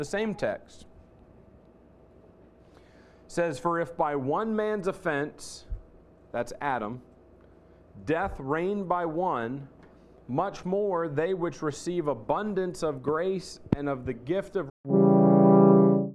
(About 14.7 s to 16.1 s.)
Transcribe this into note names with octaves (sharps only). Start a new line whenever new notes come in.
C#3 E3 G3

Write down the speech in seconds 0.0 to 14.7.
the same text says, For if by one man's offense, that's Adam, death reigned by one, much more they which receive abundance of grace and of the gift of